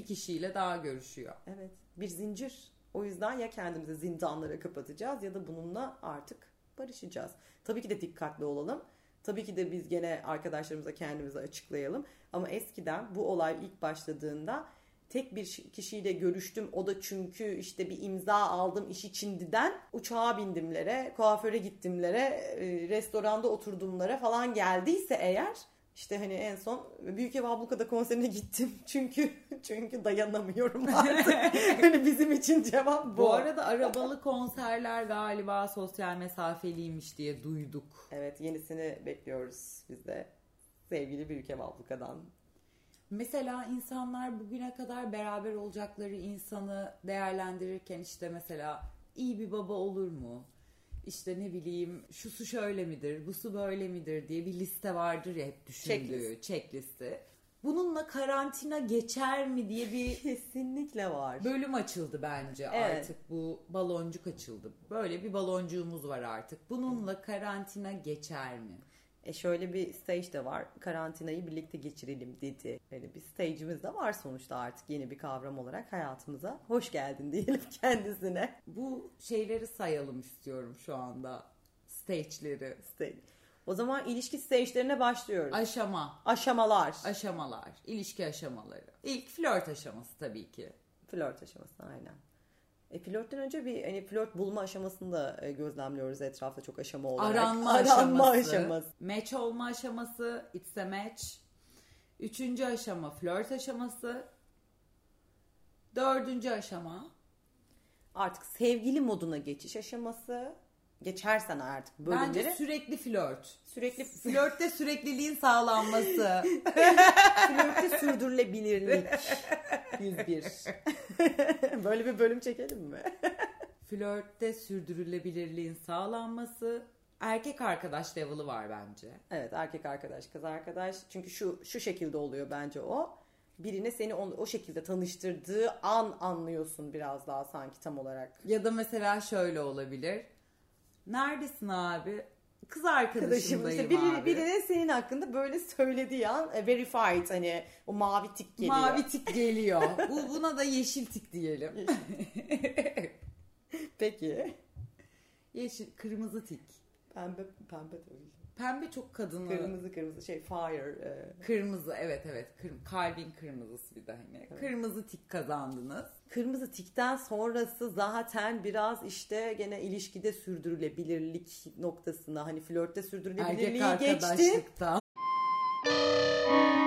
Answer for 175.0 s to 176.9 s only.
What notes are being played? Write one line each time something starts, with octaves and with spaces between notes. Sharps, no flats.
C6
D4 B4 D5 D#5
C#4 D#4 B5 C#6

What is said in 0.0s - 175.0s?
bir kişiyle daha görüşüyor. Evet. Bir zincir. O yüzden ya kendimizi zindanlara kapatacağız ya da bununla artık barışacağız. Tabii ki de dikkatli olalım. Tabii ki de biz gene arkadaşlarımıza kendimizi açıklayalım. Ama eskiden bu olay ilk başladığında tek bir kişiyle görüştüm. O da çünkü işte bir imza aldım iş içindiden uçağa bindimlere, kuaföre gittimlere, e, restoranda oturdumlara falan geldiyse eğer işte hani en son Büyük Ev Abluka'da konserine gittim. Çünkü çünkü dayanamıyorum artık. hani bizim için cevap bu. Bu arada arabalı konserler galiba sosyal mesafeliymiş diye duyduk. Evet yenisini bekliyoruz biz de. Sevgili Büyük Ev Abluka'dan. Mesela insanlar bugüne kadar beraber olacakları insanı değerlendirirken işte mesela iyi bir baba olur mu? İşte ne bileyim şu su şöyle midir, bu su böyle midir diye bir liste vardır ya hep düşündüğü checklist. checklisti. Bununla karantina geçer mi diye bir kesinlikle var. Bölüm açıldı bence evet. artık bu baloncuk açıldı. Böyle bir baloncuğumuz var artık. Bununla karantina geçer mi? E şöyle bir stage de var. Karantinayı birlikte geçirelim dedi. Yani bir stage'imiz de var sonuçta artık yeni bir kavram olarak hayatımıza. Hoş geldin diyelim kendisine. Bu şeyleri sayalım istiyorum şu anda. Stage'leri. Stage. O zaman ilişki stage'lerine başlıyoruz. Aşama. Aşamalar. Aşamalar. İlişki aşamaları. İlk flört aşaması tabii ki. Flört aşaması aynen. E, flörtten önce bir hani flört bulma aşamasını da e, gözlemliyoruz etrafta çok aşama olarak. Aranma, Aranma aşaması, aşaması. Match olma aşaması. It's a match. Üçüncü aşama flört aşaması. Dördüncü aşama. Artık sevgili moduna geçiş aşaması geçersen artık bölümleri. Bence sürekli flört. Sürekli flörtte sürekliliğin sağlanması. flörtte sürdürülebilirlik. 101. Böyle bir bölüm çekelim mi? Flörtte sürdürülebilirliğin sağlanması. Erkek arkadaş level'ı var bence. Evet erkek arkadaş kız arkadaş. Çünkü şu şu şekilde oluyor bence o. Birine seni o, o şekilde tanıştırdığı an anlıyorsun biraz daha sanki tam olarak. Ya da mesela şöyle olabilir. Neredesin abi? Kız Arkadaşım arkadaşımdayım işte biri, birine senin hakkında böyle söylediği an e, verified hani o mavi tik geliyor. Mavi tik geliyor. Bu buna da yeşil tik diyelim. Peki. yeşil, kırmızı tik. Pembe pembe tabii. Pembe çok kadını. Kırmızı kırmızı şey fire. e, Kırmızı evet evet. Kır- kalbin kırmızısı bir de hani. Kırmızı tik kazandınız. Kırmızı tikten sonrası zaten biraz işte gene ilişkide sürdürülebilirlik noktasına hani flörtte Erkek sürdürülebilirliği geçti.